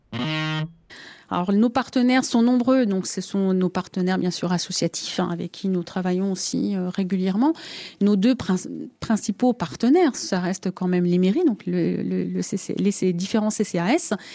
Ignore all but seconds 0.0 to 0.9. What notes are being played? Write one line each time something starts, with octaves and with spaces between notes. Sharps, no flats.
A#2
B2
D#3